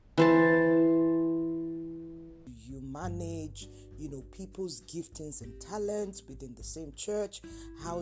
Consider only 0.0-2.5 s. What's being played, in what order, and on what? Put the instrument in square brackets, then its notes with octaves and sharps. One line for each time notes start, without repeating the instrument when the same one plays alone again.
[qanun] E3 C5 A5